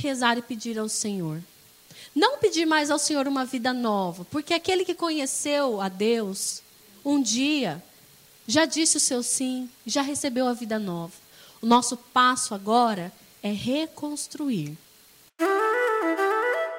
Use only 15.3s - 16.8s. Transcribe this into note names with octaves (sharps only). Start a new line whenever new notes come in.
E4
G4
A4
B4
A4
E4
G4
A4
B4
E5